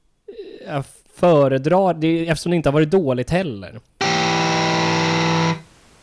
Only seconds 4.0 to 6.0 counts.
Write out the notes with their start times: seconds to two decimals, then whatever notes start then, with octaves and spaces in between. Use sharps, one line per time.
4.01 E3 G4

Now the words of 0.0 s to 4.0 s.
Jag föredrar... Det, eftersom det inte har varit dåligt heller.